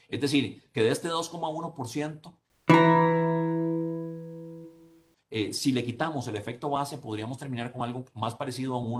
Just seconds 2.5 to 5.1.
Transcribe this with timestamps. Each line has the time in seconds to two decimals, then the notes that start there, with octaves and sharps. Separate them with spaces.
2.70 E3 E4 A#5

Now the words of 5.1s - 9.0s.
eh, si le quitamos el efecto base, podríamos terminar con algo más parecido a un